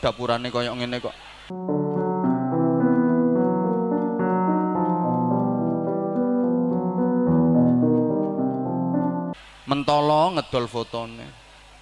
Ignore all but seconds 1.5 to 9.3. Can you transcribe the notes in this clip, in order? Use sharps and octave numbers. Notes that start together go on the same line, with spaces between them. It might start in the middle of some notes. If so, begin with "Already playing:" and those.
Already playing: F#3
D3
F#3
C3
E3
B3
E3
F#3
A#3
D4
F#3
D#4
F3
B2
G3
E3
G3
B3
F3
F#3
B3
E2
B2
D#3
G3
C3
F3
D4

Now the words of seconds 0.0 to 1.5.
Dapurane kaya ngene kok.